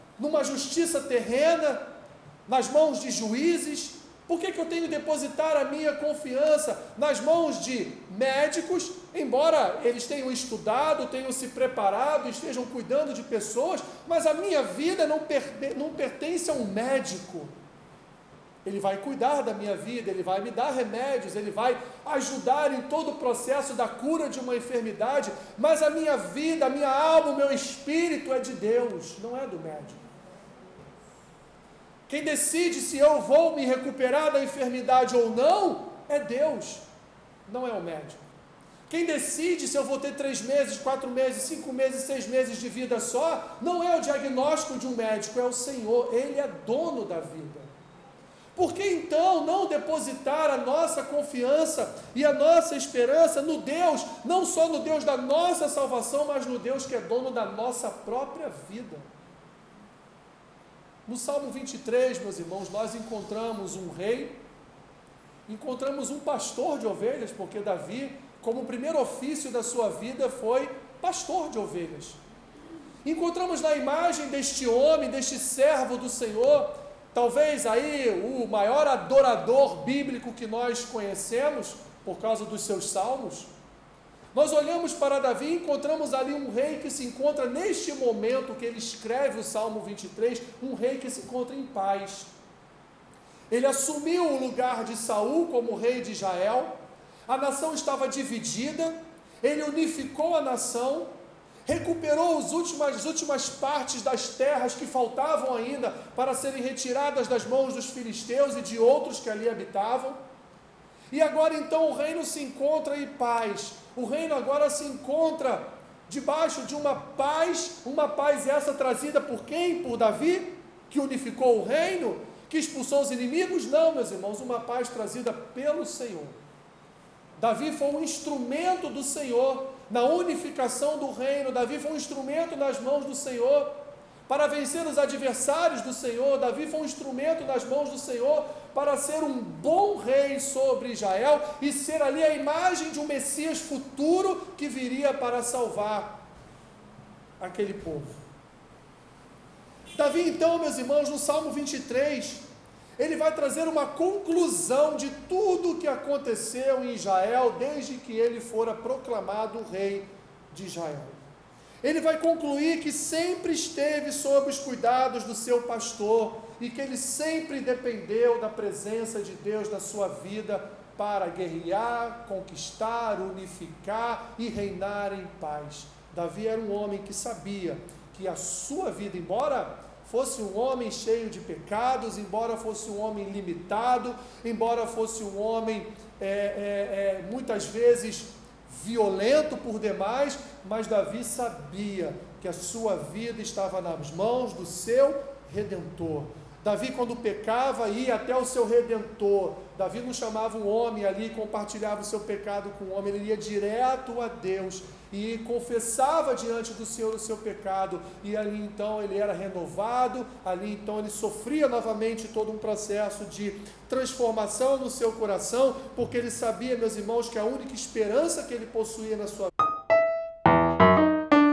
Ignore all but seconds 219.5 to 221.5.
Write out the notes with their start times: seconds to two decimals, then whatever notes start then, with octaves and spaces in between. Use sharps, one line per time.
219.59 D#6
219.90 E5
220.46 E2
220.80 F#2
220.97 D#4
221.32 D4